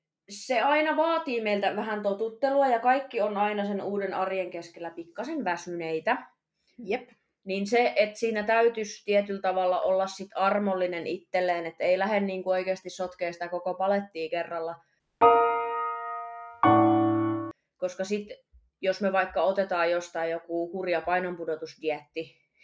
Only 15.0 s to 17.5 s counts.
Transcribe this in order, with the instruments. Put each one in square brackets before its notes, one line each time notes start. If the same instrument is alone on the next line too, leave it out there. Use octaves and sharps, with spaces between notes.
[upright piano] A#4 F5 A#5 D#6
A2 D4 F#5 C#6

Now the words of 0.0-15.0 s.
se aina vaatii meiltä vähän totuttelua ja kaikki on aina sen uuden arjen keskellä pikkasen väsyneitä. Jep. Niin se, että siinä täytyisi tietyllä tavalla olla sit armollinen itselleen, että ei lähde niin kuin oikeasti sotkea sitä koko palettia kerralla.